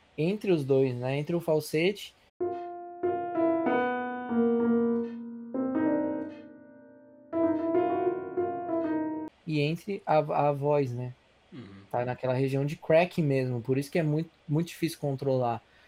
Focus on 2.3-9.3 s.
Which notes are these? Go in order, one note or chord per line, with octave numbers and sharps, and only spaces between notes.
F4
F4
E4
B3
A#3
A#3
C4
D#4
D4
E4
D#4
E4
F4
F#4
F4
F4
E4
D#4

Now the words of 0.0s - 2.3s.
entre os dois, né, entre o falsete